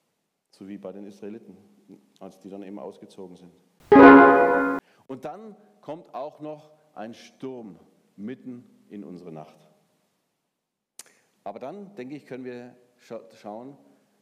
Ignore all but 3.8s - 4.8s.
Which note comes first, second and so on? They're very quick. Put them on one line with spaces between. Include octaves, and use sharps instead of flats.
G#4 C#4 B4 F4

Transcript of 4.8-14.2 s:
Und dann kommt auch noch ein Sturm mitten in unsere Nacht. Aber dann, denke ich, können wir scha schauen,